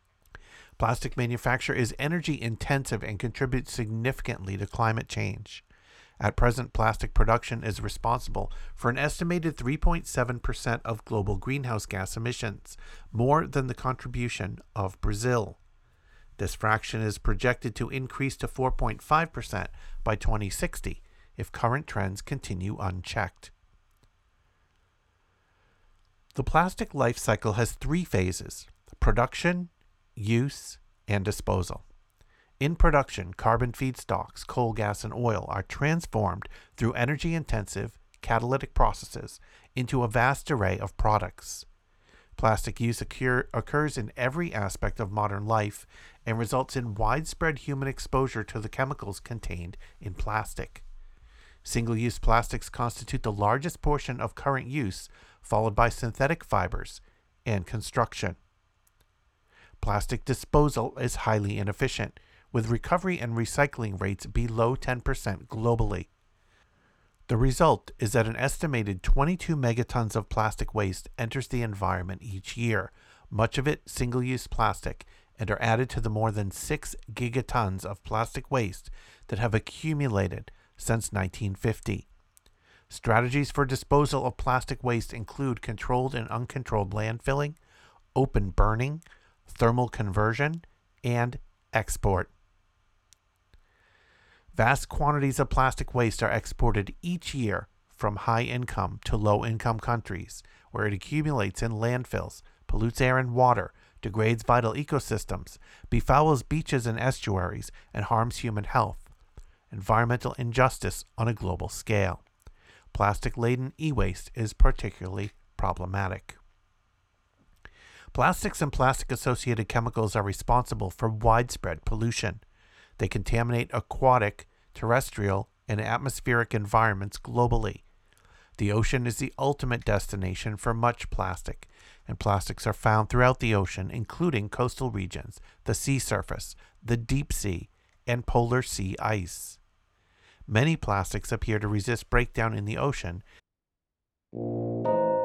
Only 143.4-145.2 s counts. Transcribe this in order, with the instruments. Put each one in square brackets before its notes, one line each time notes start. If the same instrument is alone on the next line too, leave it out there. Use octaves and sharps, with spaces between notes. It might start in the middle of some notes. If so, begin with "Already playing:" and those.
[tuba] A#1
[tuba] A1 [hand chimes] C5 D#5 A#5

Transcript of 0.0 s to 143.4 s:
Plastic manufacture is energy intensive and contributes significantly to climate change. At present, plastic production is responsible for an estimated 3.7% of global greenhouse gas emissions, more than the contribution of Brazil. This fraction is projected to increase to 4.5% by 2060 if current trends continue unchecked. The plastic life cycle has three phases production, use, and disposal. In production, carbon feedstocks, coal, gas, and oil are transformed through energy intensive catalytic processes into a vast array of products. Plastic use occur, occurs in every aspect of modern life and results in widespread human exposure to the chemicals contained in plastic. Single use plastics constitute the largest portion of current use, followed by synthetic fibers and construction. Plastic disposal is highly inefficient, with recovery and recycling rates below 10% globally. The result is that an estimated 22 megatons of plastic waste enters the environment each year, much of it single use plastic, and are added to the more than 6 gigatons of plastic waste that have accumulated since 1950. Strategies for disposal of plastic waste include controlled and uncontrolled landfilling, open burning, thermal conversion, and export. Vast quantities of plastic waste are exported each year from high income to low income countries, where it accumulates in landfills, pollutes air and water, degrades vital ecosystems, befouls beaches and estuaries, and harms human health environmental injustice on a global scale. Plastic laden e waste is particularly problematic. Plastics and plastic associated chemicals are responsible for widespread pollution. They contaminate aquatic, terrestrial, and atmospheric environments globally. The ocean is the ultimate destination for much plastic, and plastics are found throughout the ocean, including coastal regions, the sea surface, the deep sea, and polar sea ice. Many plastics appear to resist breakdown in the ocean